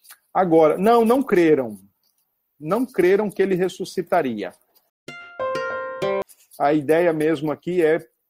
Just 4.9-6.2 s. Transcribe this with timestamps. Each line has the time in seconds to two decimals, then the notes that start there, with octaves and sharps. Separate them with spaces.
5.08 F5
5.40 C5
5.55 A#4
5.70 C5
6.02 G3 C5